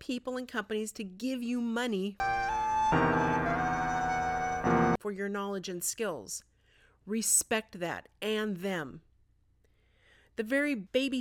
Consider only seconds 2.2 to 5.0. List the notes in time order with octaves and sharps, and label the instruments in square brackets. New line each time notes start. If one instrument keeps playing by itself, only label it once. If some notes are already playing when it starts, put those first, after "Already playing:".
Already playing: [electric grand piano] A#2 [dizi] G5
[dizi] A5
[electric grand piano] E2 C3 D#3 [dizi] A#5
[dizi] A5
F5
F#5
[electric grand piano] E2 C3 F3 A#3 [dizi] F#5